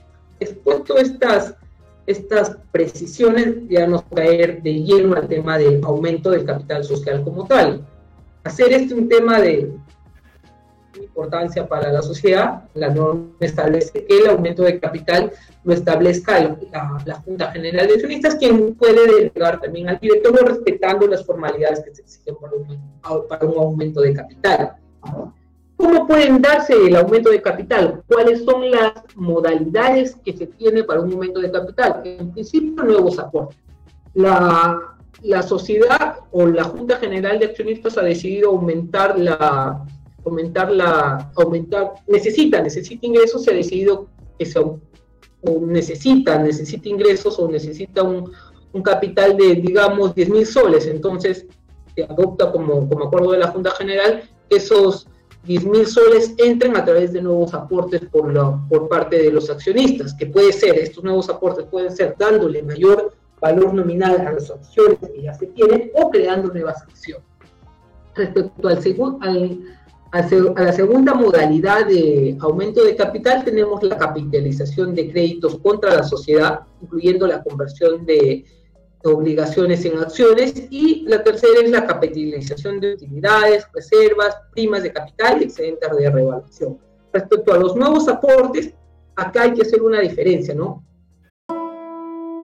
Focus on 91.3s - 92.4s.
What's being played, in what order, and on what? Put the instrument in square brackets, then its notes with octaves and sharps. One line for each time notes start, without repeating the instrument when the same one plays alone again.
[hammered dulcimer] E4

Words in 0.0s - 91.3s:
Expuesto estas, estas precisiones, ya nos caer de lleno al tema del aumento del capital social como tal. Hacer este un tema de, importancia para la sociedad. La norma establece que el aumento de capital lo establezca la, Junta General de Accionistas, quien puede delegar también al directorio respetando las formalidades que se exigen para un, para un aumento de capital. ¿Cómo pueden darse el aumento de capital? ¿Cuáles son las modalidades que se tiene para un aumento de capital? En principio, nuevos aportes. La, la sociedad o la Junta General de Accionistas ha decidido aumentar la, aumentar la, aumentar, necesita, necesita ingresos, se ha decidido que se, o necesita, necesita ingresos o necesita un, un capital de, digamos, 10 mil soles. Entonces, se adopta como, como acuerdo de la Junta General esos 10 mil soles entren a través de nuevos aportes por, la, por parte de los accionistas, que puede ser, estos nuevos aportes pueden ser dándole mayor valor nominal a las acciones que ya se tienen o creando nuevas acciones. Respecto al, segundo al, a la segunda modalidad de aumento de capital tenemos la capitalización de créditos contra la sociedad, incluyendo la conversión de obligaciones en acciones y la tercera es la capitalización de utilidades, reservas, primas de capital y excedentes de revaluación. Respecto a los nuevos aportes, acá hay que hacer una diferencia, ¿no?